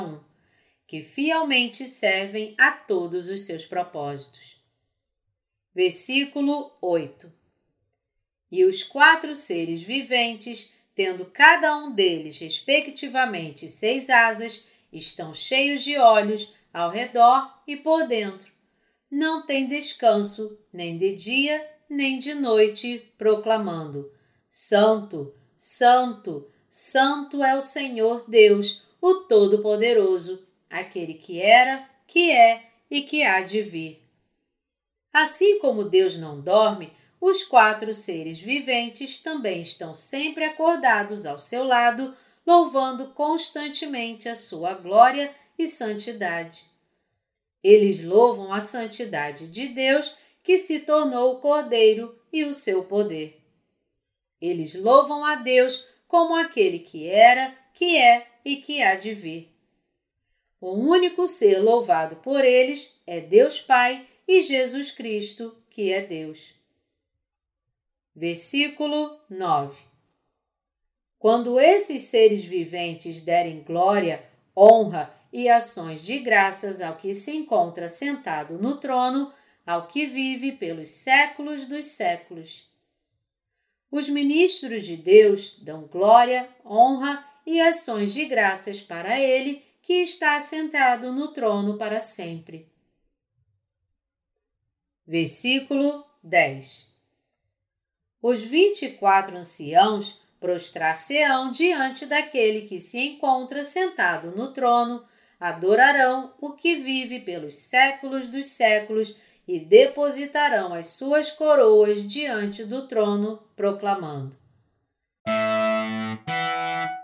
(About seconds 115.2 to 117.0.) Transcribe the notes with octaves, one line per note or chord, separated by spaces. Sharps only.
A2 E5
E3 E4 F#5